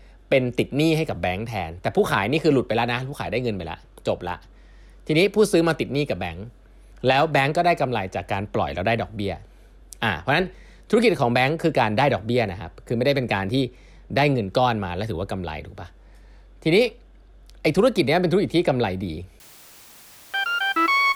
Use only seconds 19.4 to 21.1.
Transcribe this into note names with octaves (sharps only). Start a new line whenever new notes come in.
G5
F6
G5
E4
C#6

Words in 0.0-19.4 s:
เป็นติดหนี้ให้กับแบงค์แทน แต่ผู้ขายนี่คือหลุดไปแล้วนะ ผู้ขายได้เงินไปแล้ว จบละทีนี้ผู้ซื้อมาติดหนี้กับแบงค์แล้วแบงค์ก็ได้กำไรจากการปล่อยแล้วได้ดอกเบี้ยอ่าเพราะฉะนั้นธุรกิจของแบงค์คือการได้ดอกเบี้ยนะครับคือไม่ได้เป็นการที่ได้เงินก้อนมาแล้วถือว่ากำไรถูกปะทีนี้ไอ้ธุรกิจนี้เป็นธุรกิจที่กำไรดี